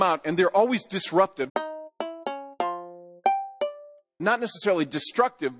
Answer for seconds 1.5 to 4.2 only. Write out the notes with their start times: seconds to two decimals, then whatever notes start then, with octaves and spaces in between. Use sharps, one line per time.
1.56 D#4
2.00 E4
2.27 C#4
2.60 F3
3.26 G5
3.61 D5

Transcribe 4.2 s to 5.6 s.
not necessarily destructive,